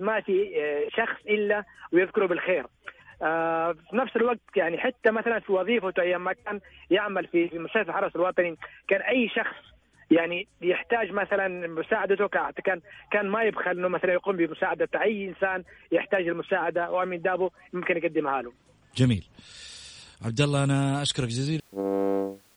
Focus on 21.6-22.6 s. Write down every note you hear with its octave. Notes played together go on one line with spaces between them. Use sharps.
G2